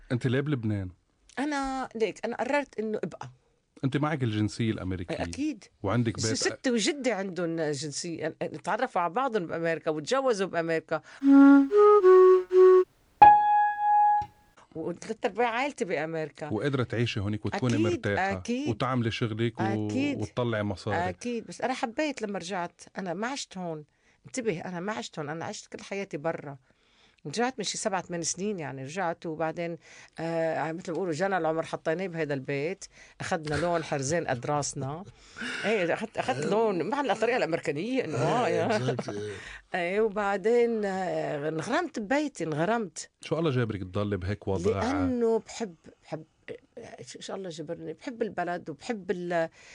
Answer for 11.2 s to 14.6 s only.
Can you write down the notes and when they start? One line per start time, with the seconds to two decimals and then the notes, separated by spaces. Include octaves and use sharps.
11.23 C#4
11.71 G#4
12.02 F#4
12.52 F#4
13.22 G#5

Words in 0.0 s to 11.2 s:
أنت ليه بلبنان؟ أنا ليك أنا قررت إنه أبقى. أنت معك الجنسية الأمريكية. أكيد. وعندك بيت ستي وجدي عندهم جنسية. تعرفوا على بعضهم بأمريكا وتجوزوا بأمريكا